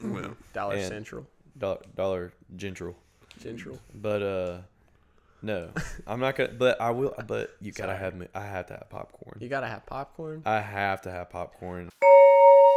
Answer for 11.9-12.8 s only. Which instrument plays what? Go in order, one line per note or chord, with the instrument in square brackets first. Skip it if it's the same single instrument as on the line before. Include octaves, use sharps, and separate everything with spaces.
[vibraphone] C#5 [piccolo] A#5